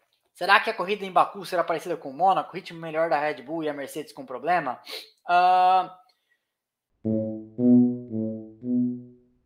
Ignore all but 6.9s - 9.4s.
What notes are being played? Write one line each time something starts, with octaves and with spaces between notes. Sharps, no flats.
A2
B2
A2
B2